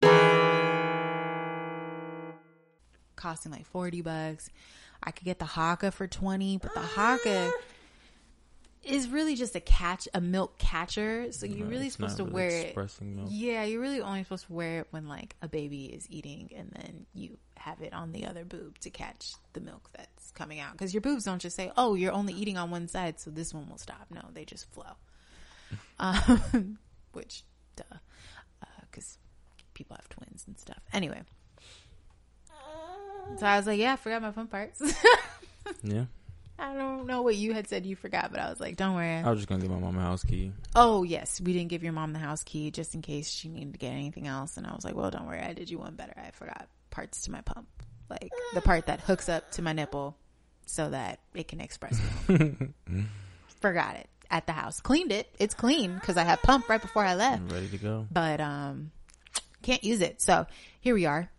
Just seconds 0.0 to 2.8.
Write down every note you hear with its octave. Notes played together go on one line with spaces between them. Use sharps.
D#3 E3 G#4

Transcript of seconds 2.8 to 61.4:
costing like forty bucks. I could get the Haakaa for twenty, but the Haakaa ah. Is really just a catch, a milk catcher. So you're No, really it's not supposed to really wear it. milk. Yeah, you're really only supposed to wear it when like a baby is eating, and then you have it on the other boob to catch the milk that's coming out. Because your boobs don't just say, "Oh, you're only eating on one side, so this one will stop." No, they just flow. Um, which, duh, because people have twins and stuff. Anyway, so I was like, "Yeah, I forgot my fun parts." Yeah. I don't know what you had said you forgot, but I was like, "Don't worry." I was just gonna give my mom a house key. Oh yes, we didn't give your mom the house key just in case she needed to get anything else. And I was like, well, don't worry, I did you one better. I forgot parts to my pump, like the part that hooks up to my nipple so that it can express milk. forgot it. at the house. Cleaned it. It's clean because I had pump right before I left. I'm ready to go. But um, can't use it. So here we are.